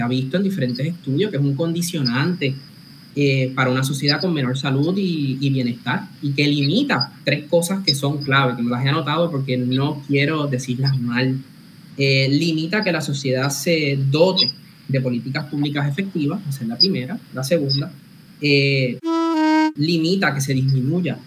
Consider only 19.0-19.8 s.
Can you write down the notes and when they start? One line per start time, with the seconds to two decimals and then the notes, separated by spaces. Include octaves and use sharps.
19.03 E4
19.34 D#4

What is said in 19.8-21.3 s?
limita que se disminuya